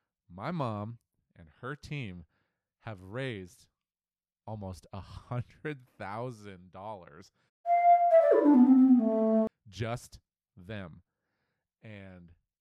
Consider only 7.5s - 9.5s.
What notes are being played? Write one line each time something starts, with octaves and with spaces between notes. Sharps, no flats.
F5
E5
D5
E4
D4
B3
C4
C4
B3
A3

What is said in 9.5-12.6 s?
just them. And